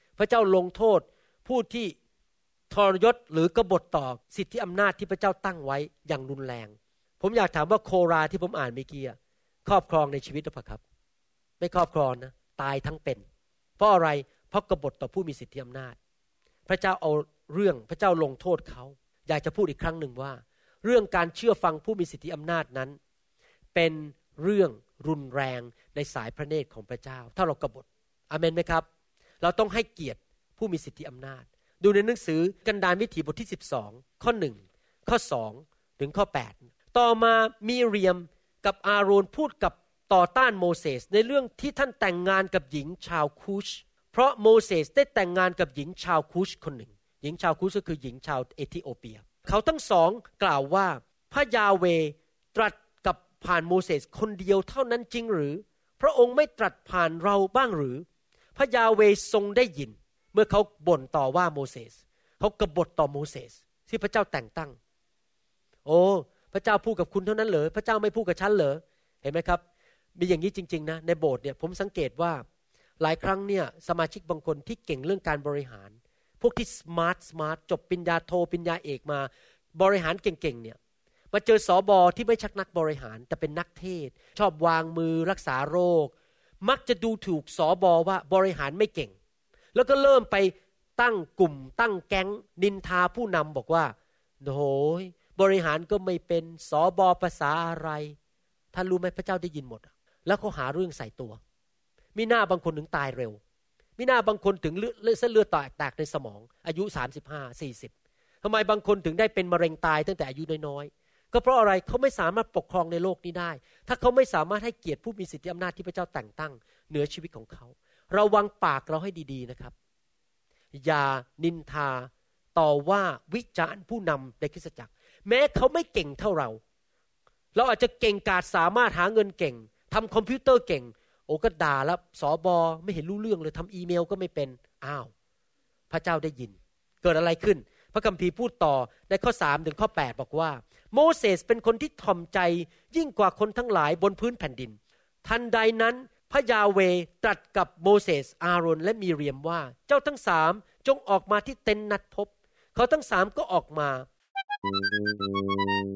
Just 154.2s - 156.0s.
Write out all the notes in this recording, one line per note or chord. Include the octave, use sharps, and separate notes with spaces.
G5
G#5
G2 B5
E6
G6
G#2 G#6
G6
G2 E6
C#6
C#6
B5
A#5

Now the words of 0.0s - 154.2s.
พระเจ้าลงโทษผู้ที่ทรยศหรือกบฏต่อสิทธิอำนาจที่พระเจ้าตั้งไว้อย่างรุนแรงผมอยากถามว่าโคราที่ผมอ่านเมื่อกี้ครอบครองในชีวิตหรือเปล่าครับไม่ครอบครองนะ ตายทั้งเป็นเพราะอะไรเพราะกบฏต่อผู้มีสิทธิอำนาจพระเจ้าเอาเรื่องพระเจ้าลงโทษเขาอยากจะพูดอีกครั้งหนึ่งว่าเรื่องการเชื่อฟังผู้มีสิทธิอำนาจนั้นเป็นเรื่องรุนแรงในสายพระเนตรของพระเจ้า ถ้าเรากบฏอเมนไหมครับเราต้องให้เกียรติผู้มีสิทธิอำนาจดูในหนังสือกันดารวิถีบทที่ 12 ข้อหนึ่ง ข้อสองถึงข้อ 8 ต่อมา มีเรียมกับอาโรนพูดกับต่อต้านโมเสสในเรื่องที่ท่านแต่งงานกับหญิงชาวคูชเพราะโมเสสได้แต่งงานกับหญิงชาวคูชคนหนึ่งหญิงชาวคูชก็คือหญิงชาวเอธิโอเปีย เขาทั้งสองกล่าวว่าพระยาเวตรัสกับผ่านโมเสสคนเดียวเท่านั้นจริงหรือพระองค์ไม่ตรัสผ่านเราบ้างหรือพระยาเวห์ทรงได้ยินเมื่อเขาบ่นต่อว่าโมเสสเขากบฏต่อโมเสสที่พระเจ้าแต่งตั้งโอ้พระเจ้าพูดกับคุณเท่านั้นเหรอพระเจ้าไม่พูดกับฉันเหรอเห็นไหมครับมีอย่างนี้จริง ๆ นะ ในโบสถ์เนี่ยผมสังเกตว่าหลายครั้งเนี่ยสมาชิกบางคนที่เก่งเรื่องการบริหาร พวกที่ smart smart จบปริญญาโทปริญญาเอกมา บริหารเก่งๆเนี่ยมาเจอสอบอที่ไม่ชักนักบริหาร แต่เป็นนักเทศชอบวางมือรักษาโรคมักจะดูถูกสอบอว่าบริหารไม่เก่งแล้วก็เริ่มไปตั้งกลุ่ม ตั้งแก๊งนินทาผู้นำบอกว่าโหยบริหารก็ไม่เป็นสอบอภาษาอะไรท่านรู้ไหมพระเจ้าได้ยินหมดแล้วเขาหาเรื่องใส่ตัวมีหน้าบางคนถึงตายเร็วมีหน้าบางคนถึงเลือดเส้นเลือดแตกในสมอง อายุสามสิบห้าสี่สิบทำไมบางคนถึงได้เป็นมะเร็งตายตั้งแต่อายุน้อยๆ ก็เพราะอะไรเขาไม่สามารถปกครองในโลกนี้ได้ถ้าเขาไม่สามารถให้เกียรติผู้มีสิทธิอำนาจที่พระเจ้าแต่งตั้งเหนือชีวิตของเขาเราวางปากเราให้ดีๆนะครับอย่านินทาต่อว่าวิจารณ์ผู้นำในคริสตจักรแม้เขาไม่เก่งเท่าเราเราอาจจะเก่งกาจสามารถหาเงินเก่งทำคอมพิวเตอร์เก่งโอ้ก็ด่าแล้วสอบอไม่เห็นรู้เรื่องเลยทำอีเมลก็ไม่เป็นอ้าวพระเจ้าได้ยินเกิดอะไรขึ้นพระคัมภีร์พูดต่อ ในข้อสามถึงข้อ 8 บอกว่า โมเสสเป็นคนที่ถ่อมใจยิ่งกว่าคนทั้งหลายบนพื้นแผ่นดินทันใดนั้นพระยาเวตรัสกับโมเสสอาโรนและมีเรียมว่า เจ้าทั้งสามจงออกมาที่เต็นท์นัดพบเขาทั้งสามก็ออกมา